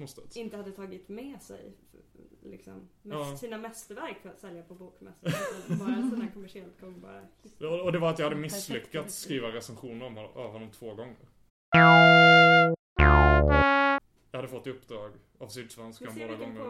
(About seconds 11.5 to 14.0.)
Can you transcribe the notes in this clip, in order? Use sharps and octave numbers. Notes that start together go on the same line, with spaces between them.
E3 F5
D2 F4
C#4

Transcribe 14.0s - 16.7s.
Jag hade fått i uppdrag av Sydsvenskan se båda vilken gånger.